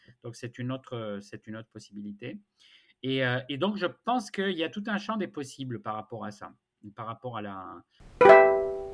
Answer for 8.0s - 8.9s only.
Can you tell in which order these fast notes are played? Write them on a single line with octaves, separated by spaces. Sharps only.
B4 G4 E5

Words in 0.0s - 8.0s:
Donc c'est une autre c'est une autre possibilité. Et, euh, et donc je pense qu'il y a tout un champ des possibles par rapport à ça, par rapport à la